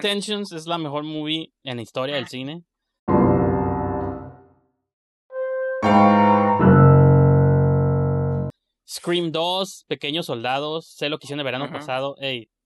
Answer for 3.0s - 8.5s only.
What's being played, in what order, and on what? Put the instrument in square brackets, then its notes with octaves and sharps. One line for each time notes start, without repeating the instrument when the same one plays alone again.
[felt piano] G1 C2 F#2 C3 F4 C6
[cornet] C5
[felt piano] G#2 [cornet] E4 [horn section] B4 C5 A#5 [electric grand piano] F5 G5 C#6
[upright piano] F#1 E6 F#6